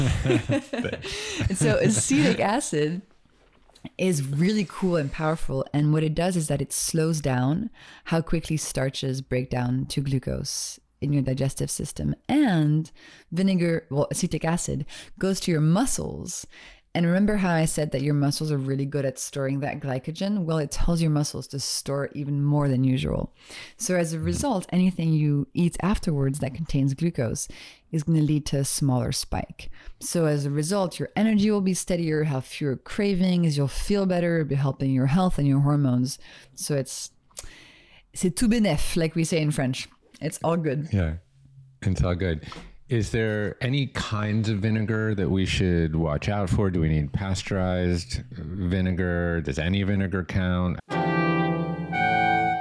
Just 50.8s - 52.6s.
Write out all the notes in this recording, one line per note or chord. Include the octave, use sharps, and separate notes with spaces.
E2 D3 E3 F3 G4
A2 G4 F#5 G5